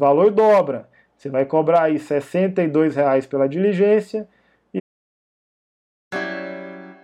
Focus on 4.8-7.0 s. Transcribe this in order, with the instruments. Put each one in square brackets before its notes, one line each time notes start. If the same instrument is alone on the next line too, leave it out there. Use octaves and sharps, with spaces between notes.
[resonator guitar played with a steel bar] F#3 G3 C#4 E4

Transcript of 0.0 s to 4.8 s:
valor dobra. Você vai cobrar aí 62 reais pela diligência e